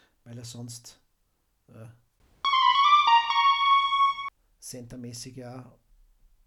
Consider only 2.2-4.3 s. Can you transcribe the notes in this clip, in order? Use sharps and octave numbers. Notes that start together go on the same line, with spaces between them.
C#6
C6
B5
C#6
D6
A#5
C#6